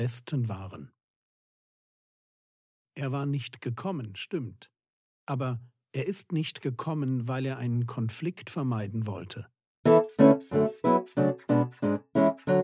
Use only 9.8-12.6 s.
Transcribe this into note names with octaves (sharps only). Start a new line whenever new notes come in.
E3 B3 E4 A4
D3 A3 C#4 E4 B4
F#2 D3 A3
F#3 B3 E4 G#4 B4
C#3 F#3 A3 D4
B2 G#3 B3 D4
G#2 G#3 D4
E3 G#3 C#4 E4
D3 F#3